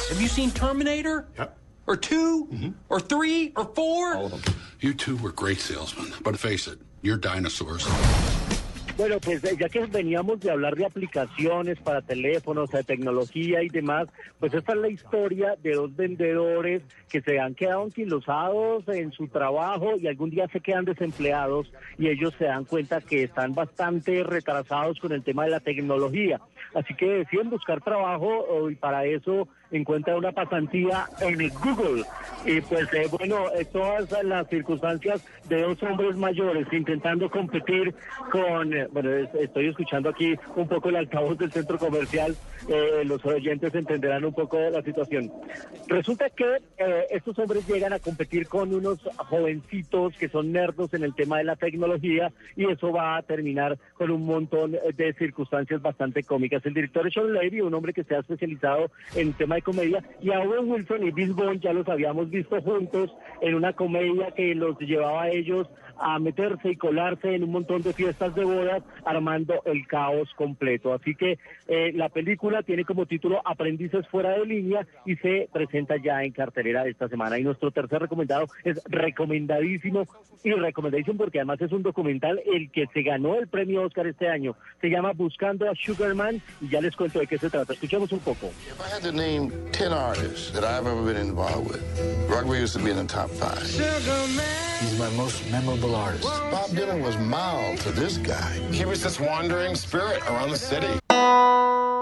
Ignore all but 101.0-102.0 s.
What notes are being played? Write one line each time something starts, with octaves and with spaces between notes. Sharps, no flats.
B3